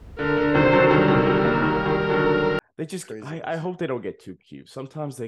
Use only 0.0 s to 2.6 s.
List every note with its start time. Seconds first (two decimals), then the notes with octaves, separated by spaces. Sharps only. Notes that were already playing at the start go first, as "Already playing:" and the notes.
0.19 D3 A#4
0.37 D3
0.54 C3 D#3 C5
0.72 D3 F#3
0.90 D#3 G3 A#4
1.08 C3 D#3
1.26 D#3 G3
1.44 G3 A#3
1.62 D#3 G3
1.86 D#3 G3
2.09 D3 F#3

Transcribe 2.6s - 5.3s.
they just. I, I hope they don't get too cute. Sometimes they.